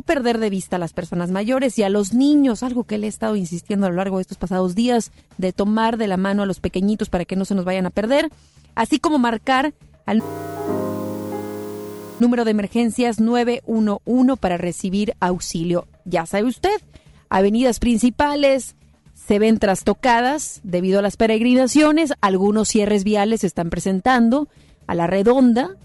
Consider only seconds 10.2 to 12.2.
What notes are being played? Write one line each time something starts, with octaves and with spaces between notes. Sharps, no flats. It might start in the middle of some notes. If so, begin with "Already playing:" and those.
Already playing: G2 D#3 C#4 G#4 A#4
G#4
G#2 F3 G#3 C4 D#4 G4
G#4